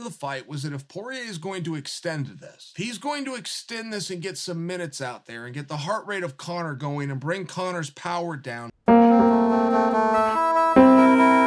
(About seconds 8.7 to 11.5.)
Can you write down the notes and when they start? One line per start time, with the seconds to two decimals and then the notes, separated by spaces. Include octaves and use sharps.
8.88 A#3 C4
9.09 C4
9.19 A#3
9.30 A3
9.51 C4
9.72 A3
9.93 A3
10.14 E5
10.35 E4
10.55 E5
10.76 C4 E4
10.97 A#4
11.18 E4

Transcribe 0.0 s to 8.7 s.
the fight was that if Poirier is going to extend this, he's going to extend this and get some minutes out there and get the heart rate of Conor going and bring Conor's power down.